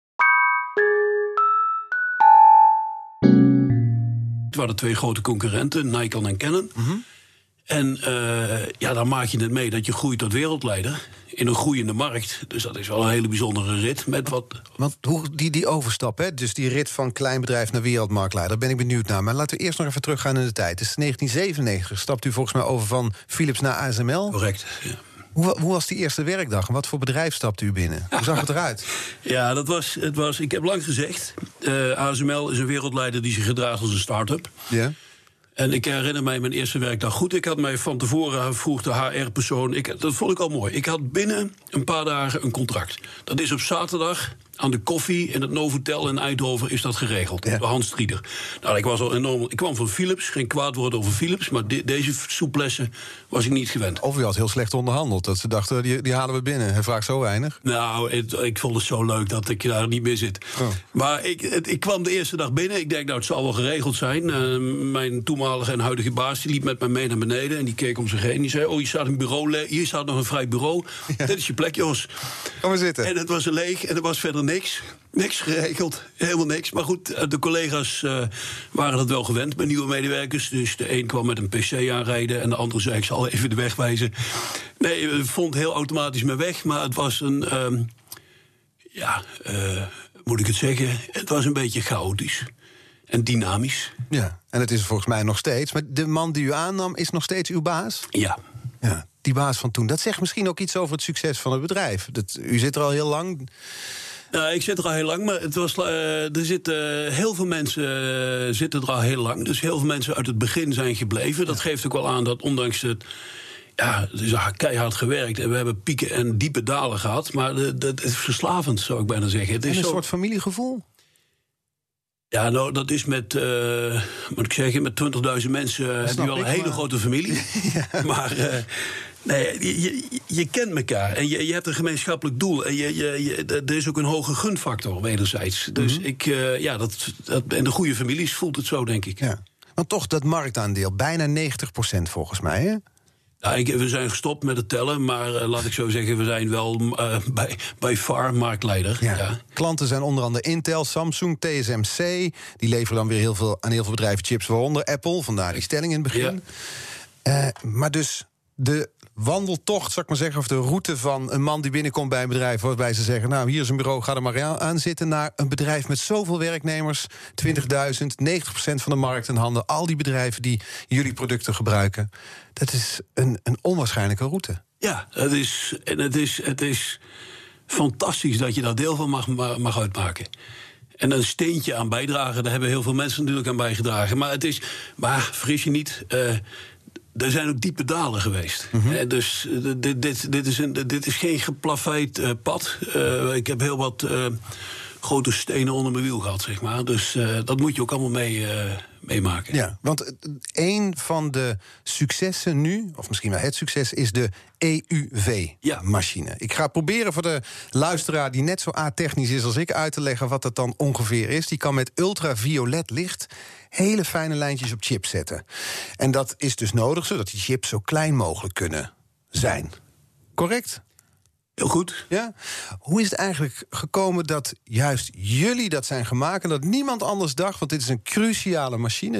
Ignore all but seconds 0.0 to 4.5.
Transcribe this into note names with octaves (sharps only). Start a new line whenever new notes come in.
B5 C#6 D#6 G6 C#7
G#4 G#6 A6
E6
F#6
G#5 A5
C3 G3 A3 B3 C#4 F#4
A#2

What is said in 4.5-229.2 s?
We hadden twee grote concurrenten, Nikon en Canon. En eh, ja, dan maak je het mee dat je groeit tot wereldleider in een groeiende markt. Dus dat is wel een hele bijzondere rit. Met wat, Want hoe, die, die overstap, hè, dus die rit van klein bedrijf naar wereldmarktleider, ben ik benieuwd naar. Maar laten we eerst nog even teruggaan in de tijd. Het is 1997, stapt u volgens mij over van Philips naar ASML. correct. Ja. Hoe, hoe was die eerste werkdag en wat voor bedrijf stapte u binnen? Hoe zag het eruit? Ja, dat was, het was, ik heb lang gezegd, eh, ASML is een wereldleider die zich gedraagt als een start-up. Ja. En ik herinner mij mijn eerste werkdag goed. Ik had mij van tevoren vroeg de HR-persoon. Dat vond ik al mooi. Ik had binnen een paar dagen een contract. Dat is op zaterdag aan de koffie in het Novotel in Eindhoven is dat geregeld. Ja. Door Hans Strieder. Nou, ik was al enorm. Ik kwam van Philips, geen kwaad woord over Philips, maar de- deze souplesse was ik niet gewend. Of u had heel slecht onderhandeld, dat ze dachten, die, die halen we binnen. Hij vraagt zo weinig. Nou, het- ik vond het zo leuk dat ik daar niet meer zit. Oh. Maar ik, het- ik kwam de eerste dag binnen. Ik denk, nou, het zal wel geregeld zijn. Eh, mijn toenmalige en huidige baas die liep met mij mee naar beneden. En die keek om zich heen. Die zei, oh, hier staat een bureau. Hier staat nog een vrij bureau. Dit is je plek, Jos. Kom maar zitten. En het was leeg en er was verder niks. Niks geregeld, helemaal niks. Maar goed, eh, de collega's eh, waren dat wel gewend met nieuwe medewerkers. Dus de een kwam met een PC aanrijden en de andere zei: Ik zal even de weg wijzen. Nee, het vond heel automatisch mijn weg, maar het was een. ehm, ja, eh, moet ik het zeggen? Het was een beetje chaotisch en dynamisch. Ja, en het is volgens mij nog steeds. Maar de man die u aannam is nog steeds uw baas? Ja. Ja, die baas van toen. Dat zegt misschien ook iets over het succes van het bedrijf. Dat, u zit er al heel lang. Nou, ik zit er al heel lang, maar het was, eh, er zitten heel veel mensen eh, zitten er al heel lang. Dus heel veel mensen uit het begin zijn gebleven. Dat geeft ook wel aan dat ondanks het. Ja, het is keihard gewerkt en we hebben pieken en diepe dalen gehad. Maar dat is verslavend, zou ik bijna zeggen. Het En is een zo, soort familiegevoel. Ja, nou, dat is met, eh, moet ik zeggen, met 20.000 mensen eh, heb je wel een hele maar- grote familie. Maar eh, nee, je, je, je kent elkaar en je, je hebt een gemeenschappelijk doel. En je, je, je- er is ook een hoge gunfactor wederzijds. Dus Mhm. ik, eh, ja, dat, dat, in de goede families voelt het zo, denk ik. Ja. Want toch dat marktaandeel, bijna 90% volgens mij. Hè? Nou, ik, we zijn gestopt met het tellen, maar eh, laat ik zo zeggen, we zijn wel eh, bij, bij far marktleider. ja. Klanten zijn onder andere Intel, Samsung, TSMC. Die leveren dan weer heel veel, aan heel veel bedrijven chips, waaronder Apple. Vandaar die stelling in het begin. Maar dus de wandeltocht, zou ik maar zeggen, of de route van een man die binnenkomt bij een bedrijf, waarbij ze zeggen: Nou, hier is een bureau, ga er maar aan- zitten. Naar een bedrijf met zoveel werknemers, 20.000, 90% van de markt in handen. Al die bedrijven die jullie producten gebruiken. Dat is een, een onwaarschijnlijke route. Ja, het is, het is, het is fantastisch dat je daar deel van mag, ma- mag uitmaken. En een steentje aan bijdragen, daar hebben heel veel mensen natuurlijk aan bijgedragen. Maar het is, maar vergis je niet, eh, er zijn ook diepe dalen geweest. Eh, dus eh, dit, dit, dit, is een, dit is geen geplaveid eh, pad. Eh, ik heb heel wat grote stenen onder mijn wiel gehad, zeg maar. Dus dat moet je ook allemaal mee, meemaken. Ja, want een van de successen nu, of misschien wel het succes, is de EUV-machine. Ik ga proberen voor de luisteraar die net zo a-technisch is als ik uit te leggen wat dat dan ongeveer is. Die kan met ultraviolet licht hele fijne lijntjes op chip zetten. En dat is dus nodig zodat die chips zo klein mogelijk kunnen zijn. Correct? Heel goed. Ja? Hoe is het eigenlijk gekomen dat juist jullie dat zijn gemaakt... en dat niemand anders dacht, want dit is een cruciale machine...